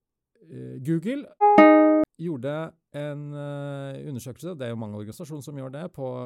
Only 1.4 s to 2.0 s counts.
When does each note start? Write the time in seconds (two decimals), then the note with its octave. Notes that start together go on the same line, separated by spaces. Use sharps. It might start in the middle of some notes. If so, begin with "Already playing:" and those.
Already playing: G#4
1.58 D#4